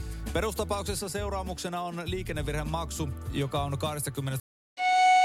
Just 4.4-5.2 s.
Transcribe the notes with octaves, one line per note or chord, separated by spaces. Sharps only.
F#5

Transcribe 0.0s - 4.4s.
Perustapauksessa seuraamuksena on liikennevirhemaksu, joka on